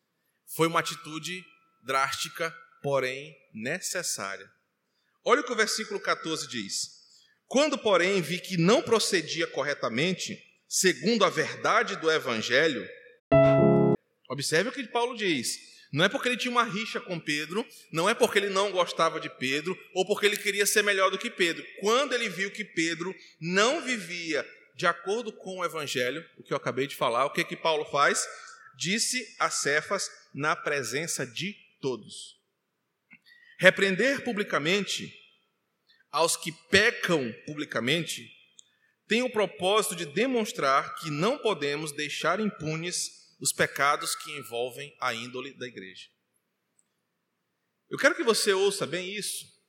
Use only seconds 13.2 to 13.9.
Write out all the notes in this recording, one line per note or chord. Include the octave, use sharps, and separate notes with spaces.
C#3 E5
F3 G#3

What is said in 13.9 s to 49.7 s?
observe o que Paulo diz: não é porque ele tinha uma rixa com Pedro, não é porque ele não gostava de Pedro, ou porque ele queria ser melhor do que Pedro. Quando ele viu que Pedro não vivia de acordo com o evangelho, o que eu acabei de falar, o que que Paulo faz? Disse a Cefas na presença de todos. Repreender publicamente aos que pecam publicamente tem o propósito de demonstrar que não podemos deixar impunes os pecados que envolvem a índole da igreja. Eu quero que você ouça bem isso,